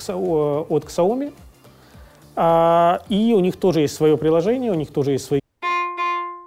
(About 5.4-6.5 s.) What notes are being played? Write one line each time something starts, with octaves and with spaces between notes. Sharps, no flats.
F4
F4